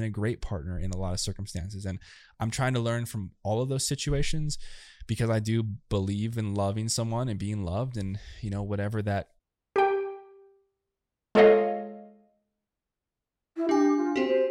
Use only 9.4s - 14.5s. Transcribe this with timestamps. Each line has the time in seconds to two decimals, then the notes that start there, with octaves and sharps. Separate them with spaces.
9.76 G4 G5
11.35 G#3 F4 A4 C#5 D#5 F5
13.57 E4
13.69 D4 G4 G#5
13.97 F4
14.16 C4 F#4 G4
14.28 C5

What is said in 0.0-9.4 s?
a great partner in a lot of circumstances. And i'm trying to learn from all of those situations because i do believe in loving someone and being loved and you know whatever that